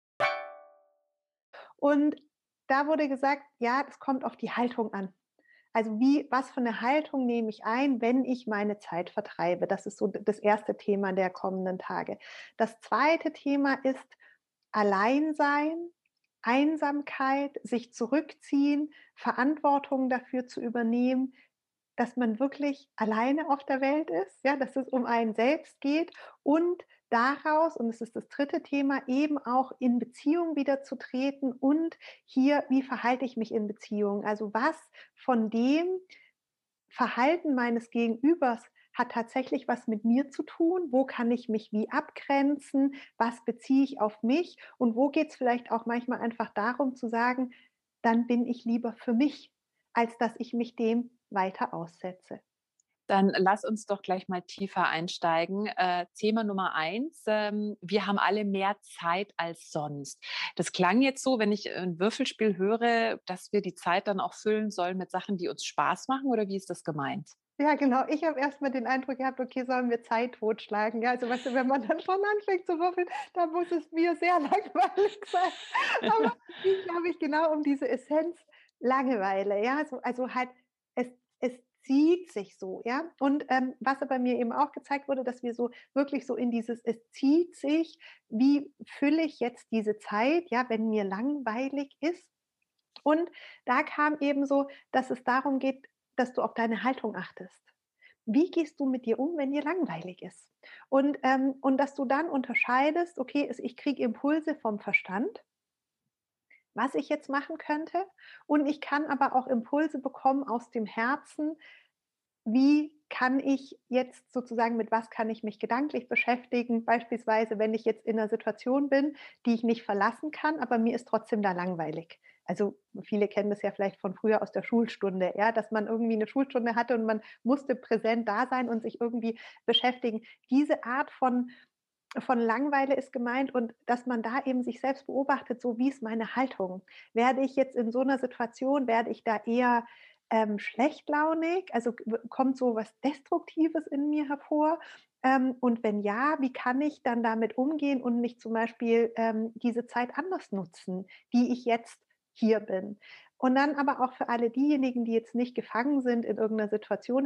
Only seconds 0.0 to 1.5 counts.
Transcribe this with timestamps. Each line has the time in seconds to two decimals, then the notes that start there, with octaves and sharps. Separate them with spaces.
0.20 D5 E5 F#5 G5 C#6 D6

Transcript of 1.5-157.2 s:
Und da wurde gesagt, ja, es kommt auf die Haltung an. Also wie, was für eine Haltung nehme ich ein, wenn ich meine Zeit vertreibe? Das ist so das erste Thema der kommenden Tage. Das zweite Thema ist Alleinsein, Einsamkeit, sich zurückziehen, Verantwortung dafür zu übernehmen, dass man wirklich alleine auf der Welt ist, ja, dass es um einen selbst geht und daraus, und es ist das dritte Thema, eben auch in Beziehung wieder zu treten und hier, wie verhalte ich mich in Beziehung? Also was von dem Verhalten meines Gegenübers hat tatsächlich was mit mir zu tun? Wo kann ich mich wie abgrenzen? Was beziehe ich auf mich? Und wo geht es vielleicht auch manchmal einfach darum zu sagen, dann bin ich lieber für mich, als dass ich mich dem weiter aussetze. Dann lass uns doch gleich mal tiefer einsteigen. Äh, Thema Nummer eins. Ähm, wir haben alle mehr Zeit als sonst. Das klang jetzt so, wenn ich ein Würfelspiel höre, dass wir die Zeit dann auch füllen sollen mit Sachen, die uns Spaß machen oder wie ist das gemeint? Ja, genau. Ich habe erstmal den Eindruck gehabt, okay, sollen wir Zeit totschlagen? Ja, also weißt du, wenn man dann schon anfängt zu würfeln, dann muss es mir sehr langweilig sein. Aber ich glaube ich genau um diese Essenz Langeweile. Ja, also, also halt, es, es zieht sich so, ja. Und ähm, was aber mir eben auch gezeigt wurde, dass wir so wirklich so in dieses, es zieht sich, wie fülle ich jetzt diese Zeit, ja, wenn mir langweilig ist. Und da kam eben so, dass es darum geht, dass du auf deine Haltung achtest. Wie gehst du mit dir um, wenn dir langweilig ist? Und, ähm, und dass du dann unterscheidest, okay, ich kriege Impulse vom Verstand, was ich jetzt machen könnte. Und ich kann aber auch Impulse bekommen aus dem Herzen, wie kann ich jetzt sozusagen, mit was kann ich mich gedanklich beschäftigen? Beispielsweise, wenn ich jetzt in einer Situation bin, die ich nicht verlassen kann, aber mir ist trotzdem da langweilig. Also viele kennen das ja vielleicht von früher aus der Schulstunde, ja, dass man irgendwie eine Schulstunde hatte und man musste präsent da sein und sich irgendwie beschäftigen. Diese Art von von Langweile ist gemeint und dass man da eben sich selbst beobachtet, so wie ist meine Haltung? Werde ich jetzt in so einer Situation, werde ich da eher ähm, schlechtlaunig? Also kommt so was Destruktives in mir hervor? Ähm, und wenn ja, wie kann ich dann damit umgehen und mich zum Beispiel ähm, diese Zeit anders nutzen, die ich jetzt hier bin? Und dann aber auch für alle diejenigen, die jetzt nicht gefangen sind in irgendeiner Situation,